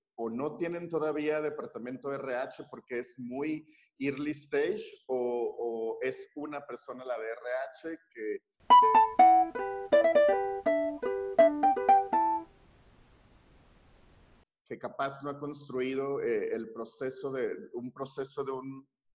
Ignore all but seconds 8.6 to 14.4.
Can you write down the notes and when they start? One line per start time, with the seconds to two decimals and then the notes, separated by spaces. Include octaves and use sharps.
8.70 B5
8.82 A4
8.95 A5
9.19 E4 F#5
9.55 G4 B4
9.92 E4 D5
10.04 E5
10.15 D5
10.28 G4 B4
10.66 D4 E5
11.02 G4 B4
11.39 D4 E5
11.63 G5
11.76 G4 B4
11.89 G5
12.12 E4 A5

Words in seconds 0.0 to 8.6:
o no tienen todavía departamento de RH porque es muy early stage o, es una persona la de RH que,